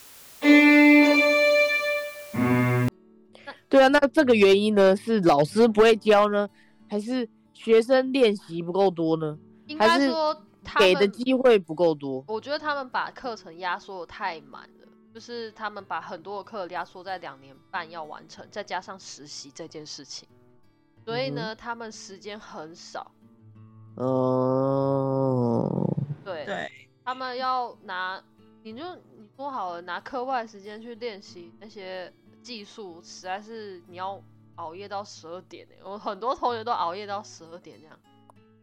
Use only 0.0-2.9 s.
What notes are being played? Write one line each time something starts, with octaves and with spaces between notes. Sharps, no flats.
D4
D5
B2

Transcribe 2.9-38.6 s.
对啊，那这个原因呢，是老师不会教呢，还是学生练习不够多呢？应该说他给的机会不够多。我觉得他们把课程压缩的太满了，就是他们把很多的课压缩在两年半要完成，再加上实习这件事情，所以呢，他们时间很少。哦，对对，他们要拿，你就你说好了，拿课外时间去练习那些技术，实在是你要熬夜到十二点哎，我很多同学都熬夜到十二点这样。